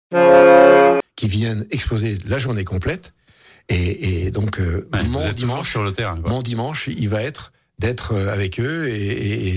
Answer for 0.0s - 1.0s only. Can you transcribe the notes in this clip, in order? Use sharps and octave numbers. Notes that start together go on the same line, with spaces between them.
C#3 F3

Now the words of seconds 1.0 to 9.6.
qui viennent exposer la journée complète. Et, et donc, euh, Ouais, mon dimanche, sur le terrain. quoi. mon dimanche, il va être d'être euh, avec eux et, et-